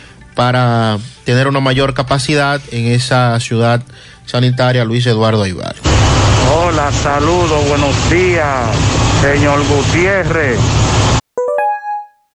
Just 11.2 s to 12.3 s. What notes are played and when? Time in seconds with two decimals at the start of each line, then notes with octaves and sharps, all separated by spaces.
11.38 B4
11.48 D5
11.58 G#5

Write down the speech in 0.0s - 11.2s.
para tener una mayor capacidad en esa ciudad sanitaria Luis Eduardo Aibar. Hola, saludos, buenos días, señor Gutiérrez,